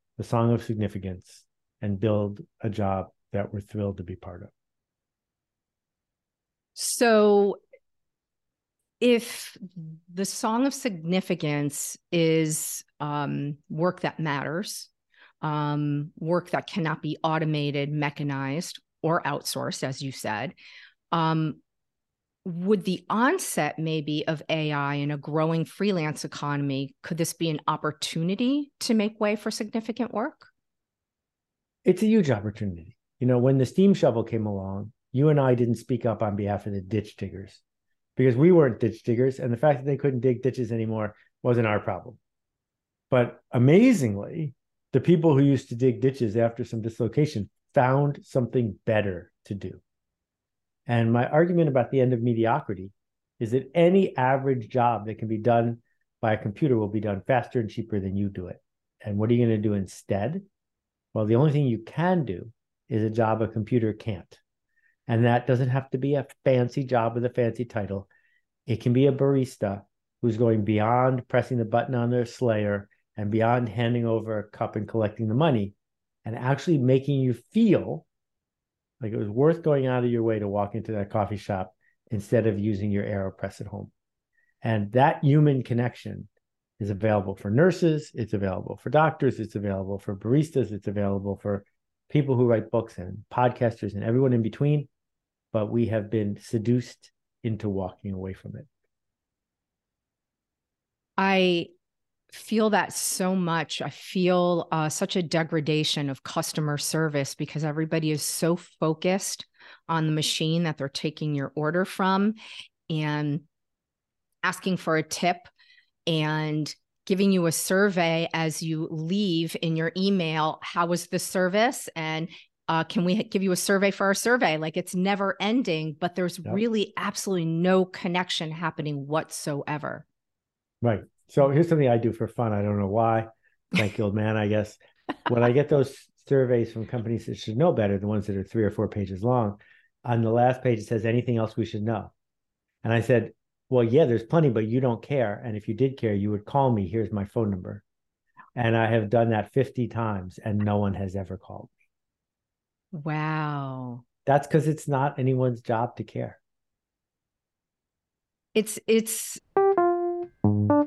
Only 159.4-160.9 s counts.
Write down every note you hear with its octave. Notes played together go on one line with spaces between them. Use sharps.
G4
F4
G#2
D4